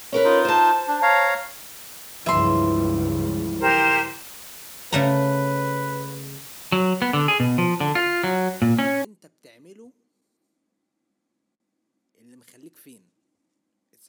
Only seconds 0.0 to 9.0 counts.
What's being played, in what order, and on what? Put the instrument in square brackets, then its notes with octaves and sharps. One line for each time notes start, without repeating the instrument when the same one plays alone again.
[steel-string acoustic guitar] C#4 A#4 B4
[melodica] D#4 F4
[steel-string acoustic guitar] C5 A5
[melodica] D4
C#5 F5 A#5
[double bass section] C#2 G2 F3 [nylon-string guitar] E3 [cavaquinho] E5 C6
[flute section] G4 A#4 C5
[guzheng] C#3 A3 A#5 [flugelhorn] B4
[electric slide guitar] F#3
B3
D3
G#4
B2
F3
D3
F4
F#3
A#2
C#4